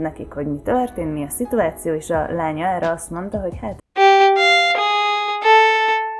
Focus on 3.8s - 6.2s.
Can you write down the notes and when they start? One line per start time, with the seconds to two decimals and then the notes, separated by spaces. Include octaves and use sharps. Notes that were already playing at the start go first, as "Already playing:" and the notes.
3.98 G4
4.37 F5
4.77 G#4
5.43 A4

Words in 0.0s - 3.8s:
nekik, hogy mi történt, mi a szituáció, és a lánya erre azt mondta, hogy hát